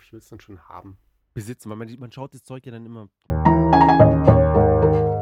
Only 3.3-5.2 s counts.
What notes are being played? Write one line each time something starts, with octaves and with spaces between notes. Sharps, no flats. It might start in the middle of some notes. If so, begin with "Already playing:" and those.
Already playing: D#2
E3 A#5
C#3 G#5
A#5
G#5
D#2 D#5
D#2 C#5
G#2 A#4
D#3 A#4